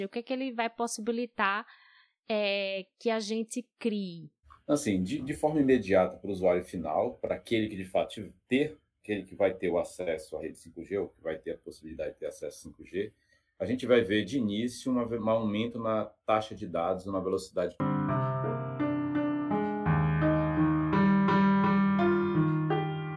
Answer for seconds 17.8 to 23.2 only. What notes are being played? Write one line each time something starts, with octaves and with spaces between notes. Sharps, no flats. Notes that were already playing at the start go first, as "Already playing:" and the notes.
Already playing: D3 G3 C4
C3
A#3
D4
D4
G#3
D#2
D#4
D#3
G3
G3
G3
F4
D#3
G4